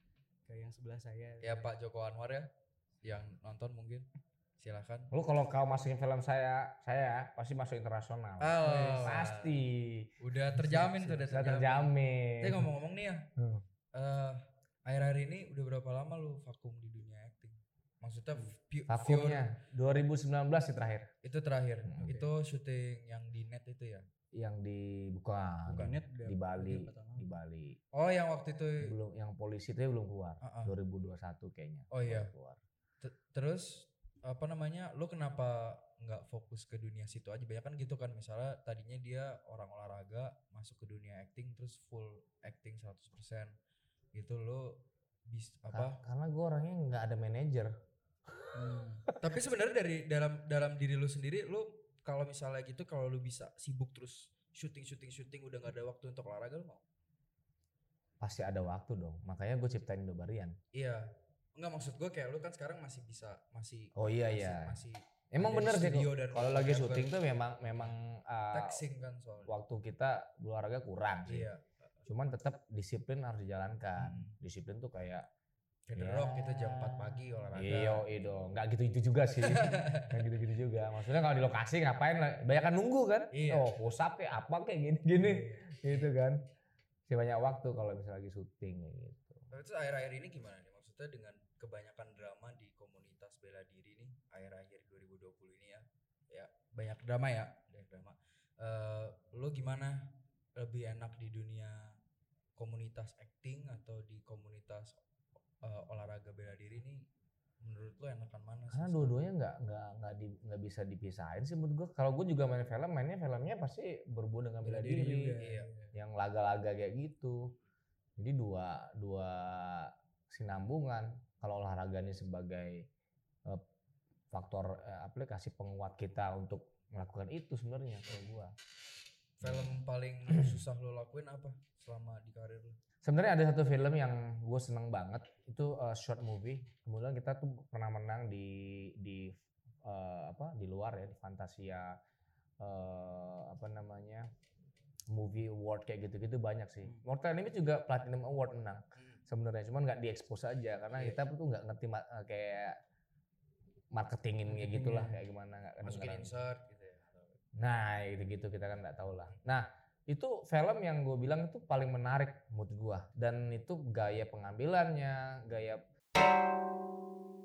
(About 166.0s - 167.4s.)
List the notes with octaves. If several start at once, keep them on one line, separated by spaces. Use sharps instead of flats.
F#3 G3 E4 C5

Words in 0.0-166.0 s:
Ke yang sebelah saya. Ya Pak Joko Anwar ya yang nonton mungkin silakan. lu kalau kau masukin film saya saya pasti masuk internasional Oh, pasti Udah terjamin tuh udah sudah terjamin. terjamin Tapi ngomong-ngomong nih ya, Hmm. eh akhir-akhir ini udah berapa lama lu vakum di dunia acting? Maksudnya vakumnya 2019 sih terakhir itu terakhir. Hmm. Itu syuting yang di net itu ya. yang di bukan, Bukan net di Bali di Bali Oh, yang waktu itu belum yang polisi itu belum keluar Ah, ah. 2021 kayaknya Oh, iya. keluar T- terus apa namanya? Lu kenapa nggak fokus ke dunia situ aja? Banyak kan gitu kan misalnya tadinya dia orang olahraga masuk ke dunia acting terus full acting 100% gitu lu bis Ka- apa? karena gue orangnya nggak ada manajer Hmm. Tapi sebenarnya dari dalam dalam diri lu sendiri lu kalau misalnya gitu kalau lu bisa sibuk terus syuting syuting syuting udah nggak ada waktu untuk olahraga lu mau? pasti ada waktu dong. Makanya gue ciptain Indobarian. Iya. Enggak maksud gue kayak lu kan sekarang masih bisa masih Oh iya masih, iya. masih Emang bener sih kalau lagi syuting tuh memang memang uh, texting kan soalnya. waktu kita olahraga kurang sih. Iya. Cuman tetap disiplin harus dijalankan. Hmm. Disiplin tuh kayak Kayak Ya. Rock kita jam 4 pagi olahraga. iyo iyo nggak gitu itu juga sih, nggak gitu gitu juga. Maksudnya kalau di lokasi ngapain? lah? Banyak kan nunggu kan? Iya. Oh push up kayak apa kayak gini gini, gitu kan. Si banyak waktu kalau misalnya lagi syuting kayak gitu. Tapi terus akhir-akhir ini gimana nih? Maksudnya dengan kebanyakan drama di komunitas bela diri nih akhir-akhir 2020 ini ya. Ya, banyak drama ya, banyak drama. Eh lu gimana lebih enak di dunia komunitas acting atau di komunitas eh, olahraga bela diri nih menurut lu enakan mana sih? Karena dua-duanya nggak nggak nggak di, bisa dipisahin sih menurut gue. Kalau gue juga main film, mainnya filmnya pasti berhubung dengan bela diri, juga. Iya. yang laga-laga kayak gitu. Jadi dua dua sinambungan. Kalau olahraga ini sebagai eh, faktor eh, aplikasi penguat kita untuk melakukan itu sebenarnya kalau gua. Film paling susah lo lakuin apa selama di karir lu? Sebenarnya ada satu film yang gue seneng banget itu eh, short movie. Kemudian kita tuh pernah menang di di eh, apa di luar ya di Fantasia eh, apa namanya movie award kayak gitu-gitu banyak sih. Hmm. Mortal Enemy juga Platinum Award menang sebenarnya, cuman nggak diekspos aja karena Iya. kita tuh nggak ngerti ma- eh, kayak marketingin kayak gitulah kayak gimana nggak Masukin insert gitu ya. Nah, gitu-gitu kita kan nggak tahu lah. Nah, itu film yang gue bilang itu paling menarik mood gua dan itu gaya pengambilannya, gaya